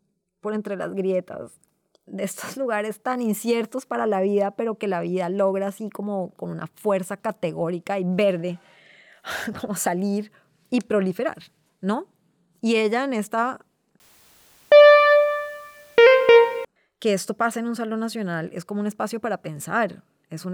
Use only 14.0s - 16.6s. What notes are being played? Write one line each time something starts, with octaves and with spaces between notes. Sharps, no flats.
D5
A#4
C5
A#4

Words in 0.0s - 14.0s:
por entre las grietas de estos lugares tan inciertos para la vida, pero que la vida logra así como con una fuerza categórica y verde, como salir y proliferar, ¿no? Y ella en esta,